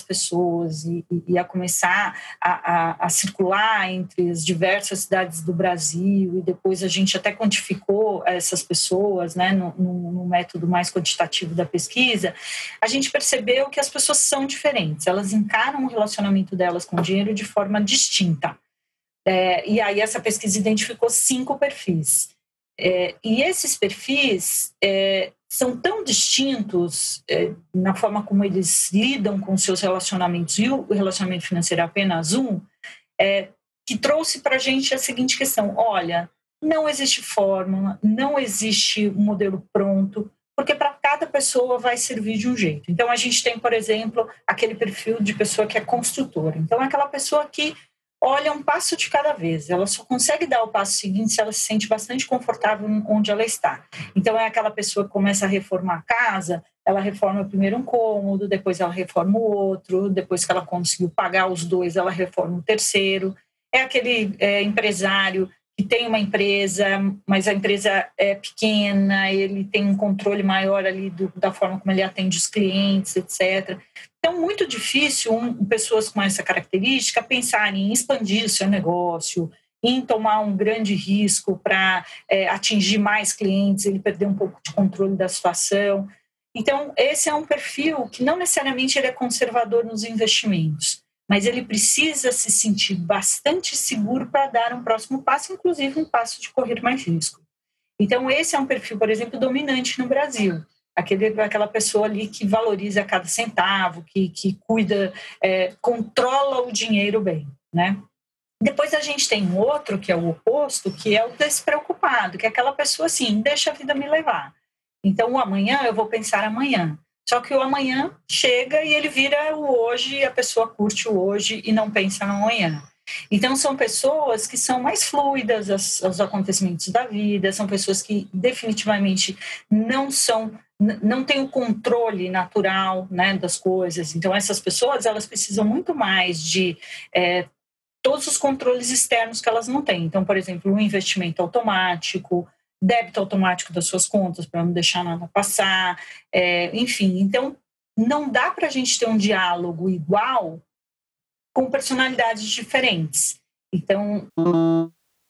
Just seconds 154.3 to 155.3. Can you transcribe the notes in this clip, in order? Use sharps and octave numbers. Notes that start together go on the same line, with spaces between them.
E3
F3
E3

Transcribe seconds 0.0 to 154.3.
pessoas e, e a começar a, a, a, circular entre as diversas cidades do Brasil, e depois a gente até quantificou essas pessoas, né? No, no, no método mais quantitativo da pesquisa, a gente percebeu que as pessoas são diferentes, elas encaram o relacionamento delas com dinheiro de forma distinta. É, e aí essa pesquisa identificou cinco perfis. É, e esses perfis é, são tão distintos é, na forma como eles lidam com seus relacionamentos, e o relacionamento financeiro é apenas um, é, que trouxe para a gente a seguinte questão: olha, não existe fórmula, não existe um modelo pronto, porque para cada pessoa vai servir de um jeito. Então, a gente tem, por exemplo, aquele perfil de pessoa que é construtora. Então, é aquela pessoa que olha um passo de cada vez. Ela só consegue dar o passo seguinte se ela se sente bastante confortável onde ela está. Então, é aquela pessoa que começa a reformar a casa, ela reforma primeiro um cômodo, depois ela reforma o outro, depois que ela conseguiu pagar os dois, ela reforma o terceiro. É aquele é, empresário que tem uma empresa, mas a empresa é pequena, ele tem um controle maior ali do, da forma como ele atende os clientes, etc. Então, muito difícil um, pessoas com essa característica pensarem em expandir o seu negócio, em tomar um grande risco para é, atingir mais clientes, ele perder um pouco de controle da situação. Então, esse é um perfil que não necessariamente ele é conservador nos investimentos mas ele precisa se sentir bastante seguro para dar um próximo passo, inclusive um passo de correr mais risco. Então, esse é um perfil, por exemplo, dominante no Brasil. Aquele, aquela pessoa ali que valoriza cada centavo, que, que cuida, é, controla o dinheiro bem, né? Depois a gente tem um outro, que é o oposto, que é o despreocupado, que é aquela pessoa assim, deixa a vida me levar. Então, o amanhã eu vou pensar amanhã. Só que o amanhã chega e ele vira o hoje, a pessoa curte o hoje e não pensa no amanhã. Então, são pessoas que são mais fluidas aos acontecimentos da vida, são pessoas que definitivamente não são não têm o controle natural né, das coisas. Então, essas pessoas elas precisam muito mais de é, todos os controles externos que elas não têm. Então, por exemplo, um investimento automático, débito automático das suas contas para não deixar nada passar, é, enfim. Então, não dá para a gente ter um diálogo igual com personalidades diferentes. Então,